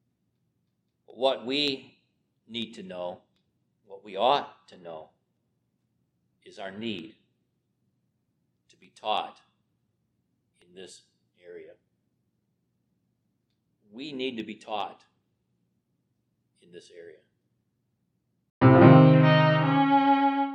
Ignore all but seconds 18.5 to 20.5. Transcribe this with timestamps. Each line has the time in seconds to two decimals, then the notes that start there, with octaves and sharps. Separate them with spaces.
18.61 A2 C3
18.74 F3
18.81 C3 D#3 C4
19.23 D#4
19.64 C#4